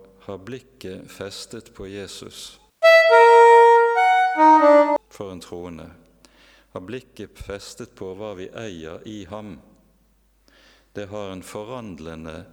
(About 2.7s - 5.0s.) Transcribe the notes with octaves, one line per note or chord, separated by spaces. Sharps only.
E5
A#4
F#5
D#4
D4